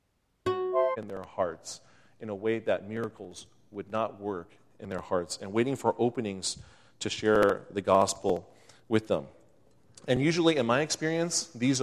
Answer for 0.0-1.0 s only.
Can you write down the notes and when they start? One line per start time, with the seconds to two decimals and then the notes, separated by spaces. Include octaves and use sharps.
0.46 F#4
0.73 C5 E5 A5 C6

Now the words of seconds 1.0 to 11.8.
in their hearts in a way that miracles would not work in their hearts, and waiting for openings to share the gospel with them. And usually, in my experience, these